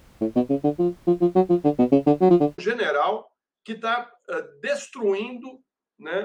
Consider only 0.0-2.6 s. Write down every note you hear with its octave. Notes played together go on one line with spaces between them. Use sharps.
A2
B2
C#3
D3
F3
F3
F3
F#3
F3
D3
B2
C#3
D3
F#3
F3
D3